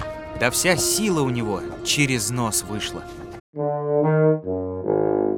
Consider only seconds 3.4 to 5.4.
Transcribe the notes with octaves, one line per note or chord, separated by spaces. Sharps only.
D3
D#3
F#2
G#1